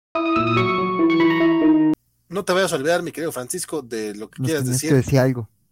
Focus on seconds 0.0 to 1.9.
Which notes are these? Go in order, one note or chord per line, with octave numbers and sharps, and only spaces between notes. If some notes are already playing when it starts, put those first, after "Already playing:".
E4 D#6
D#6
A#2 E6
D#6
F#3 C#6
F#3
E3
C#6
E3 B5
A#5
E4
D#3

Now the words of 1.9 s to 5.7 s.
No te vayas a olvidar, mi querido Francisco, de lo que quieras decir. decir algo.